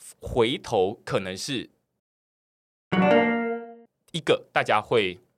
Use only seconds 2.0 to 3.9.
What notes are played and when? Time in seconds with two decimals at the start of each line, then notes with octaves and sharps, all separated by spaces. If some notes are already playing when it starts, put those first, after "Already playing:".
2.93 F#3
3.02 D4
3.11 A#3